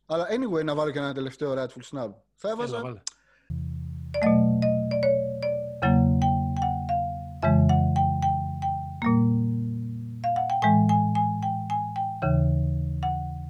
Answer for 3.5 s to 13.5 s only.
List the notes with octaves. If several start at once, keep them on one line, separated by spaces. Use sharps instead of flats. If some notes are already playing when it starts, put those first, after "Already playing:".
Already playing: E2 C3 E3
D5
B2 F#3 A3 D#5
D#5
D5
C#5
D5
E2 C#3 F#3 A#3 F#5
G5
G5
F#5
F5
F2 C#3 E3 G#3 E5
F#5
G5
G5
G5
A#2 G3 A#3
F5
F#5
G5
A2 E3 G#3 G#5
G#5
G#5
G5
G#5
G5
D#2 C#3 E3
F#5